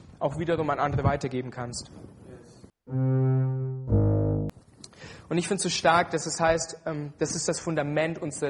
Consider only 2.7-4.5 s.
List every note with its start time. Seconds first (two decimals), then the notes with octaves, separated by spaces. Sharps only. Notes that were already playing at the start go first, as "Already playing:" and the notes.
2.89 C3
3.89 G#1